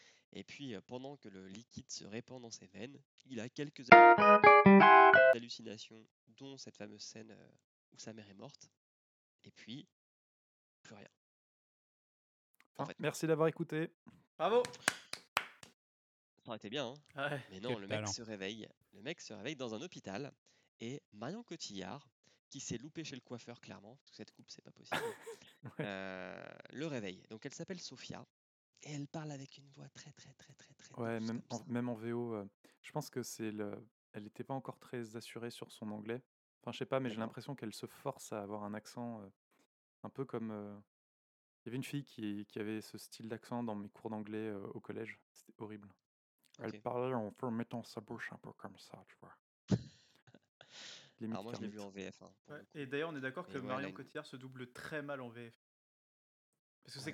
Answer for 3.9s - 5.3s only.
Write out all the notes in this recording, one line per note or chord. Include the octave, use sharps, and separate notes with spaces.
D#4 F4 A#4 F5
G#3 B4 D#5
G#4 D5
G3
E4 G4 F#5 G#5 C6
C5 E5 F#6